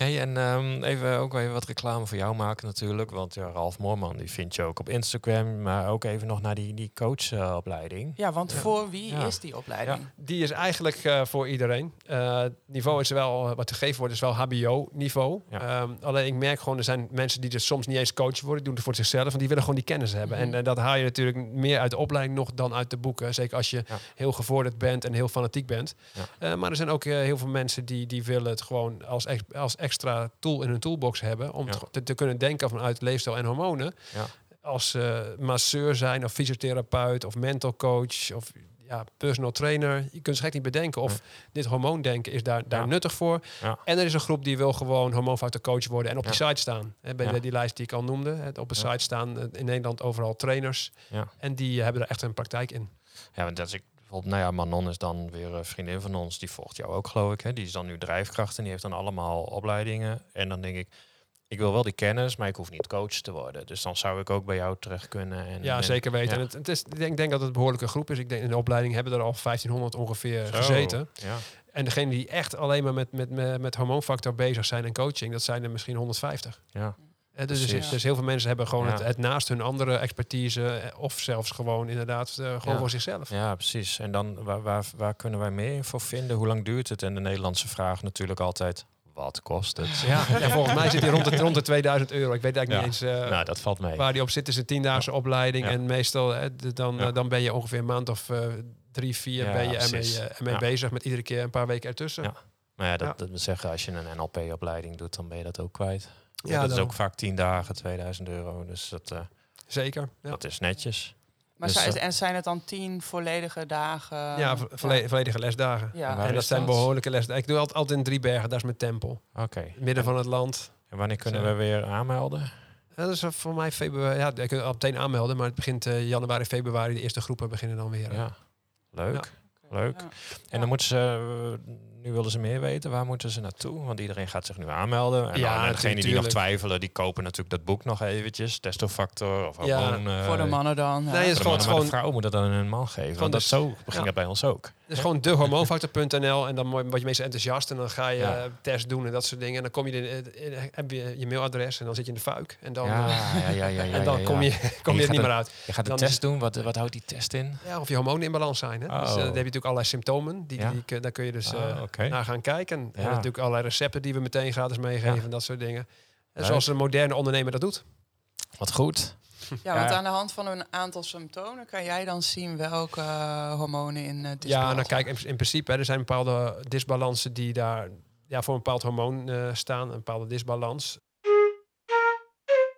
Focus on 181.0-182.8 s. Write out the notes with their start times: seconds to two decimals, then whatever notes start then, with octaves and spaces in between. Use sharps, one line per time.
181.24 G#4
181.89 A#4
182.48 C#5
182.55 C5